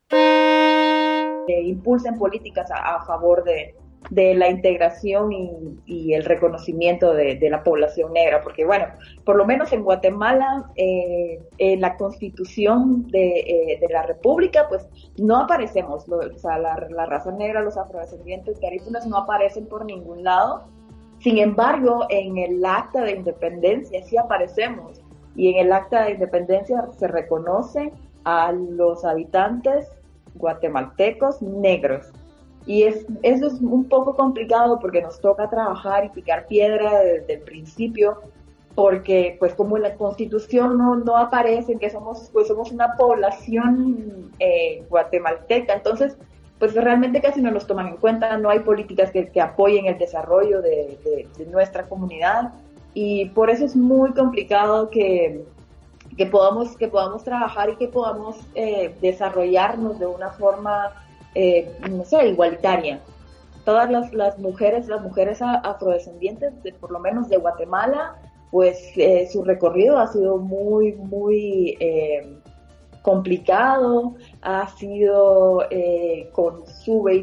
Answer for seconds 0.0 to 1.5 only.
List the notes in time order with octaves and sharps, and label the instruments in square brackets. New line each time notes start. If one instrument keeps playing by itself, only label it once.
[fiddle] D#4 [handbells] C5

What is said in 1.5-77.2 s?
impulsen políticas a favor de, de la integración y, el reconocimiento de, la población negra, porque bueno, por lo menos en Guatemala, eh, en la constitución de, eh, de, la República, pues no aparecemos, o sea, la, raza negra, los afrodescendientes garífunas no aparecen por ningún lado, sin embargo, en el acta de independencia sí aparecemos, y en el acta de independencia se reconoce a los habitantes guatemaltecos negros. Y es, eso es un poco complicado porque nos toca trabajar y picar piedra desde el principio, porque pues como en la constitución no, no aparece que somos, pues somos una población eh, guatemalteca, entonces pues realmente casi no nos toman en cuenta, no hay políticas que, apoyen el desarrollo de, de, nuestra comunidad y por eso es muy complicado que, que, podamos, que podamos trabajar y que podamos eh, desarrollarnos de una forma eh, no sé, igualitaria. Todas las, las mujeres, las mujeres afrodescendientes, de, por lo menos de Guatemala, pues eh, su recorrido ha sido muy, muy complicado, ha sido con sube y